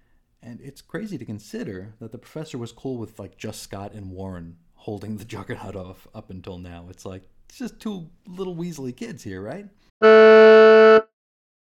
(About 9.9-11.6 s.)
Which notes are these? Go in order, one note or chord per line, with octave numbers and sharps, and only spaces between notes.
A3 A4 E6 F#6